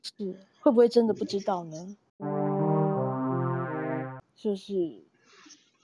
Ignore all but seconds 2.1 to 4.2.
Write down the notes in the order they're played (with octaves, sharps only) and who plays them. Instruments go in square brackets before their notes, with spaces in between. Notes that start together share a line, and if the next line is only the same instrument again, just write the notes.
[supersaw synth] D3 [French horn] G3
[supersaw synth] D#3
C3
[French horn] F3
D#3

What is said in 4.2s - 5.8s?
就是。